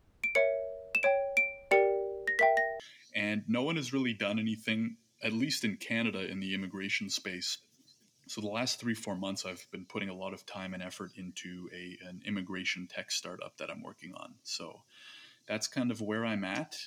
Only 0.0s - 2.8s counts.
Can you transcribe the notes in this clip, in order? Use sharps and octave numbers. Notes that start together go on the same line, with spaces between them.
D7
A#4 C#5 E5 C#7
E7
C#5 G5 D7
D7
G4 A#4 D5 G5 C#7
A#6
A#4 E5 G5 B6
A#6